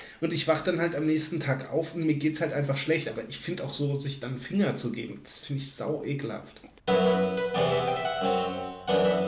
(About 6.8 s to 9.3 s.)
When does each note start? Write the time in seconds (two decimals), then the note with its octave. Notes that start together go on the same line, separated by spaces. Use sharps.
6.88 F#2 F#3 B3 E4 B4
7.05 B4
7.37 B4
7.54 E2 C3 E3 B3 D5
7.71 E5
7.88 G5
7.96 E5
8.05 F#5
8.21 F#2 F#3 C4
8.88 F#2 E3 B3 D4 F#5
9.05 E5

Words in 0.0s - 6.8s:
Und ich wach dann halt am nächsten Tag auf und mir geht's halt einfach schlecht. Aber ich finde auch so, sich dann Finger zu geben, das finde ich sau ekelhaft.